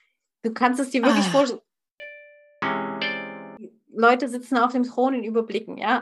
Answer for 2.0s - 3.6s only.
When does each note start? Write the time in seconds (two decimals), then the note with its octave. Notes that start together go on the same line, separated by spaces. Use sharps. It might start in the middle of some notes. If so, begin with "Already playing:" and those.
Already playing: D5
2.62 C3 E3 G#3 C#4
3.02 C5 D5